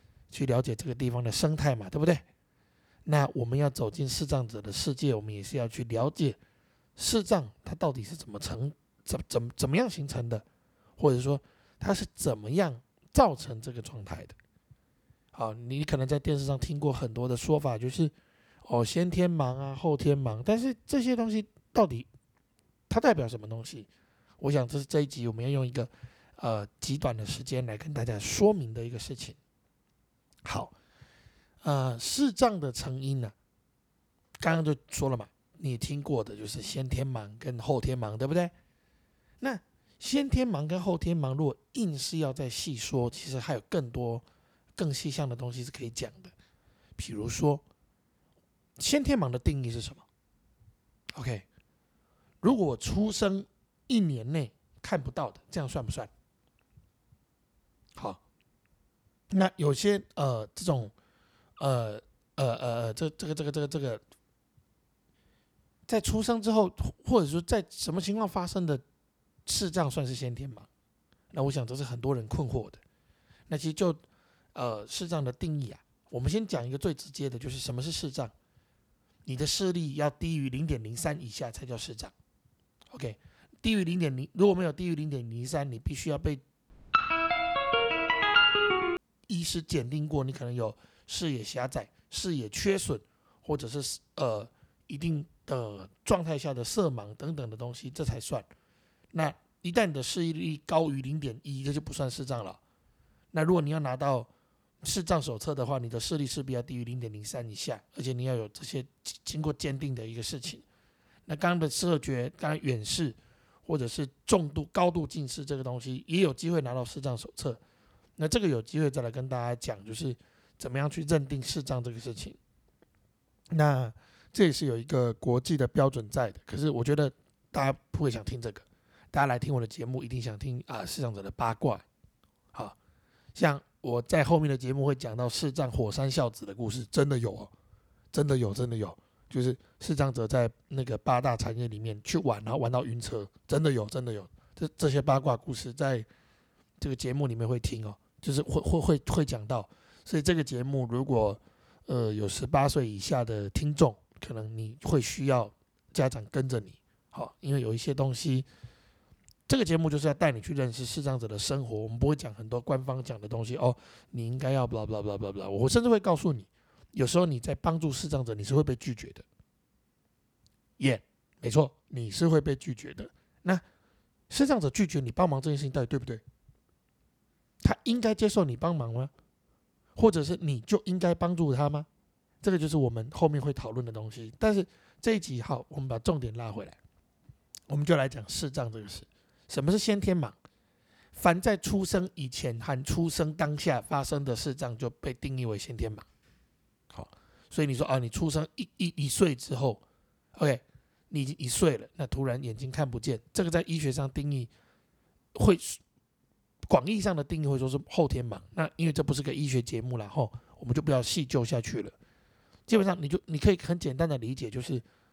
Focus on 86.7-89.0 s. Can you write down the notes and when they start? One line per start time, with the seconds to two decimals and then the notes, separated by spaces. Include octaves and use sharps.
86.95 E6
87.10 E4
87.31 F5
87.56 C#5
87.73 A#4
87.91 E4
88.10 B5
88.22 G#4
88.36 F6
88.55 G#4
88.70 F#4
88.82 F4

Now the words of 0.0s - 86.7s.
去了解这个地方的生态嘛，对不对？那我们要走进视障者的世界，我们也是要去了解。视障它到底是怎么成、怎怎怎么样形成的，或者说它是怎么样造成这个状态的？好，你可能在电视上听过很多的说法，就是哦先天盲啊，后天盲，但是这些东西到底它代表什么东西？我想这是这一集我们要用一个呃极短的时间来跟大家说明的一个事情。好，呃，视障的成因呢，刚刚就说了嘛。你听过的就是先天盲跟后天盲，对不对？那先天盲跟后天盲，如果硬是要再细说，其实还有更多更细项的东西是可以讲的。比如说，先天盲的定义是什么？OK，如果我出生一年内看不到的，这样算不算？好，那有些呃这种呃呃呃这这个这个这个这个。在出生之后，或者说在什么情况发生的视障算是先天吗？那我想这是很多人困惑的。那其实就呃视障的定义啊，我们先讲一个最直接的，就是什么是视障？你的视力要低于零点零三以下才叫视障。OK，低于零点零，如果没有低于零点零三，你必须要被